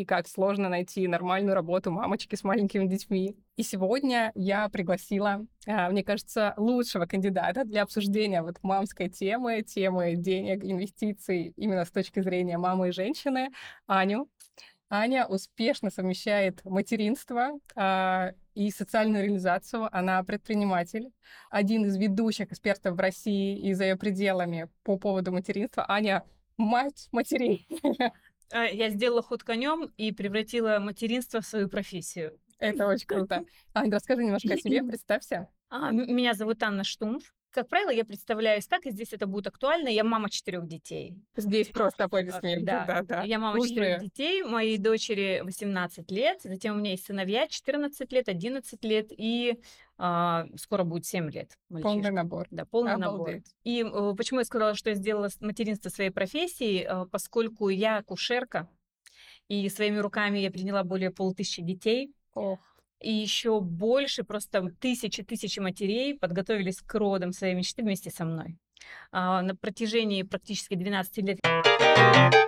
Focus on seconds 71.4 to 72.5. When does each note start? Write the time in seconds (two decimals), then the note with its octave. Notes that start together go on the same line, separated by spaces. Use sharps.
71.44 E3
71.64 G#4 A#4 D5 F5
71.79 A#3 D4 D#4 G4
71.95 B2 G#3 A#3 G4
72.13 C3 F3 D5
72.32 G#4 A4 G5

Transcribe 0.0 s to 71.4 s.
как сложно найти нормальную работу мамочки с маленькими детьми. И сегодня я пригласила, а, мне кажется, лучшего кандидата для обсуждения вот мамской темы, темы денег, инвестиций именно с точки зрения мамы и женщины, Аню. Аня успешно совмещает материнство э, и социальную реализацию. Она предприниматель, один из ведущих экспертов в России и за ее пределами по поводу материнства. Аня мать матерей. А, я сделала ход конем и превратила материнство в свою профессию. Это очень круто. Ань, расскажи немножко о себе, представься. А, меня зовут Анна Штумф. Как правило, я представляюсь так, и здесь это будет актуально. Я мама четырех детей. Здесь просто аплодисменты. Да, да, да. Я мама четырех детей, моей дочери 18 лет, затем у меня есть сыновья 14 лет, 11 лет и а, скоро будет 7 лет. Мальчишка. Полный набор. Да, полный Обалдеть. набор. И а, почему я сказала, что я сделала материнство своей профессией, а, поскольку я кушерка, и своими руками я приняла более полутысячи детей, Ох. И еще больше, просто тысячи-тысячи матерей подготовились к родам своей мечты вместе со мной. А, на протяжении практически 12 лет